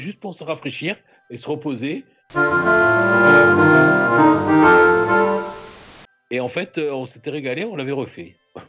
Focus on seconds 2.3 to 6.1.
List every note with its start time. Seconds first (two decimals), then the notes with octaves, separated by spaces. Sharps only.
2.35 D3 F4
2.50 F2 F4
2.65 A3 F4
2.80 A2
2.96 G3
3.11 A#2
3.25 D3
3.40 G2
3.56 D#3 F4
3.72 C3
3.86 G3
4.02 A#2
4.11 F4
4.16 D3 D#4
4.31 G2
4.47 D#3 D#4 G4
4.62 F2 F4 A4
4.77 F3
4.93 A2
5.07 G3 F4 A4